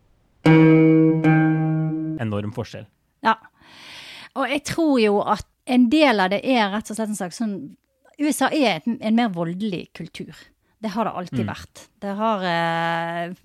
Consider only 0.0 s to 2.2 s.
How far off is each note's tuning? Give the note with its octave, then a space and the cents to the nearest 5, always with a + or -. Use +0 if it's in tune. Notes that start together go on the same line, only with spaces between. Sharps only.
D#3 +45
D#3 +25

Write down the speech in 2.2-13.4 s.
enorm forskjell. Ja. Og jeg tror jo at en del av det er rett og slett en slags sånn USA er en mer voldelig kultur. Det har det alltid mm. vært. Det har, eh,